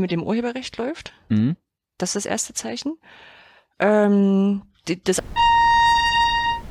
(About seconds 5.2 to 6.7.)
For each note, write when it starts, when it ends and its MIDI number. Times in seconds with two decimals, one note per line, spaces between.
5.37 6.53 82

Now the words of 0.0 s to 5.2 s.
mit dem Urheberrecht läuft. Mhm. Das ist das erste Zeichen. Ähm, die, das